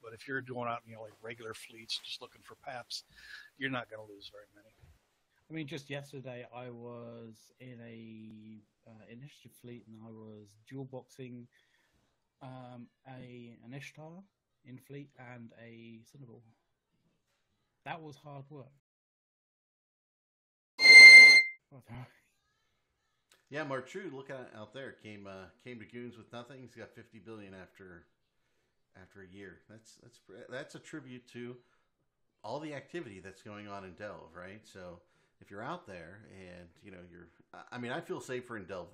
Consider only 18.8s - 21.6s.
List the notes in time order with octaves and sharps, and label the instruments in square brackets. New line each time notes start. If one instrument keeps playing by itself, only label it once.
[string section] C7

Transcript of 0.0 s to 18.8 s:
But if you're doing out you know like regular fleets, just looking for paps, you're not going to lose very many. I mean, just yesterday I was in a uh, initiative fleet and I was dual boxing um, a an Ishtar in fleet and a Cynabal. That was hard work.